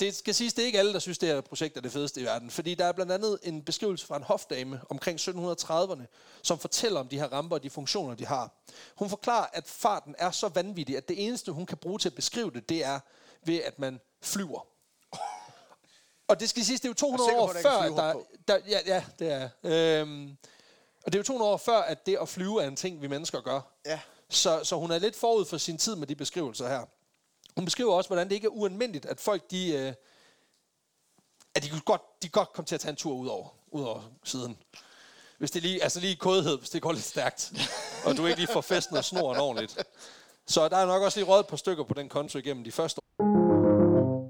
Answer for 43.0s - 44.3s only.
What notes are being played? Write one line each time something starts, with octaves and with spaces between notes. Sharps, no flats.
G#3
F3
G#2
G#2
F3
C3